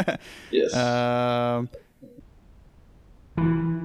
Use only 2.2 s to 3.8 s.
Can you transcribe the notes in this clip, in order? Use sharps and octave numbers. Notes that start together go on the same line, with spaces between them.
E3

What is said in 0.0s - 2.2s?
Yes. Um,